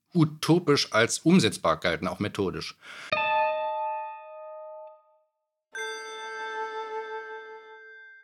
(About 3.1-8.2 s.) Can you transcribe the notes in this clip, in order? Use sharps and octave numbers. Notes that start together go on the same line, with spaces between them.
D#5 A5
A4 G6 C7